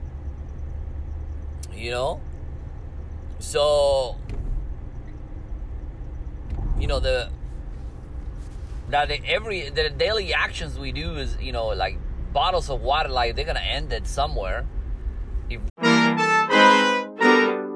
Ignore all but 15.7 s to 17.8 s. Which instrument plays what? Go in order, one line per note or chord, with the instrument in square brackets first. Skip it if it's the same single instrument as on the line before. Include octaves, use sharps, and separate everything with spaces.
[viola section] E3 G3 A#3 D4 [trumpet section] A#4 A#5
[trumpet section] A4 A5
[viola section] G#3 C4 D#4 G#4 C5 [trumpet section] B4 B5
[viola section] G3 B3 D4 F#4 A4 [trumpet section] A#4 A#5